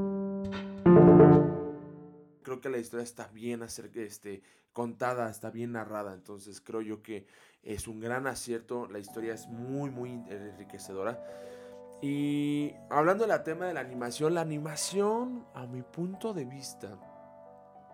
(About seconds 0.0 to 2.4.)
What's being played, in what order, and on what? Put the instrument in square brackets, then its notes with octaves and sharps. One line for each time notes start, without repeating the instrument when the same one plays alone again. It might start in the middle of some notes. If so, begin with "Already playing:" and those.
Already playing: [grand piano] G3
F3
D3
D3
D3